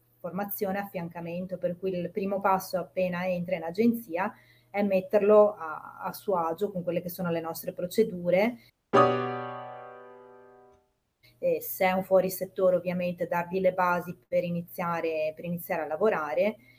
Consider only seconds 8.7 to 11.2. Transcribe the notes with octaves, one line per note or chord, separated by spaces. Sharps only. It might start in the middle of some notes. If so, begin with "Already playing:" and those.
B2 G4 C#5 D5 F#5 D#6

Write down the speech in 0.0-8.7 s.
formazione affiancamento, per cui il primo passo appena entra in agenzia è metterlo a, a, suo agio con quelle che sono le nostre procedure,